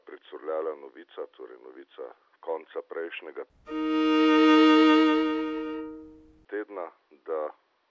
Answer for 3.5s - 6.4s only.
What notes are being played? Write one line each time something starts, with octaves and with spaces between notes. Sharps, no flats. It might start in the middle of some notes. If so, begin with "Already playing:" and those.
D#4 A#4